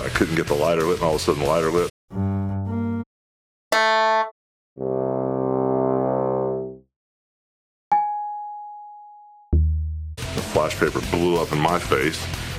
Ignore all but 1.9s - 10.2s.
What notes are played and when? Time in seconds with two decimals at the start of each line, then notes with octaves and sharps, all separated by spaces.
2.12 G2
2.66 A#3
3.72 A3
4.79 C2 C3
7.92 G#5
9.53 D#2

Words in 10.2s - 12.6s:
The flash paper blew up in my face,